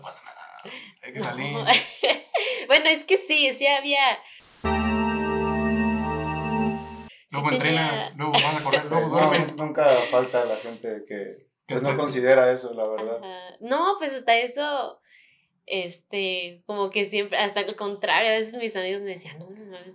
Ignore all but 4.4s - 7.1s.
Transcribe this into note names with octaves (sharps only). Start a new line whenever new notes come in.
D#2 A3 G4 A#5 E7